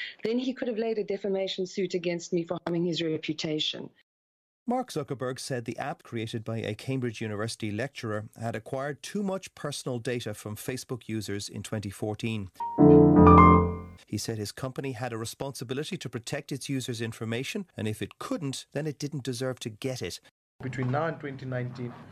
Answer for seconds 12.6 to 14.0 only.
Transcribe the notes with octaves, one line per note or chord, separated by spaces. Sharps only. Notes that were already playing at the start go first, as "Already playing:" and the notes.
Already playing: A#5
F2 D3 A3 E4
F1 F2 D3
D6
C6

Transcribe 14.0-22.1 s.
He said his company had a responsibility to protect its users' information, and if it couldn't, then it didn't deserve to get it. Between now and 2019,